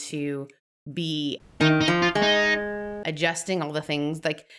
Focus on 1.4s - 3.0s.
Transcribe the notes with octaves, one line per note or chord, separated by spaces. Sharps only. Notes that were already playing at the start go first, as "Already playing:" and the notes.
D#3 D#4
D#4
F3
F4
G#3
D#4